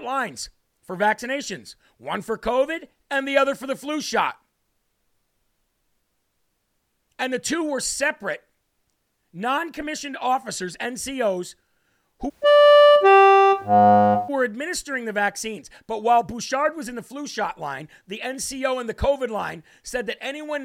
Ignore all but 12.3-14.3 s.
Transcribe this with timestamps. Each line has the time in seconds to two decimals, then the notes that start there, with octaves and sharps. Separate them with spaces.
12.44 D5
13.04 G4
13.62 G#2